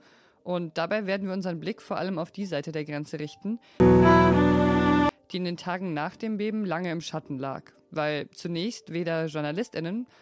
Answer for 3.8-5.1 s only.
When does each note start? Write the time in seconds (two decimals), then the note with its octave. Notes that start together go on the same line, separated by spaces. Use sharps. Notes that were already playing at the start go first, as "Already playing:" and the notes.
Already playing: E2 B2 F#3
4.03 E4
4.35 D4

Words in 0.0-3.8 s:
Und dabei werden wir unseren Blick vor allem auf die Seite der Grenze richten,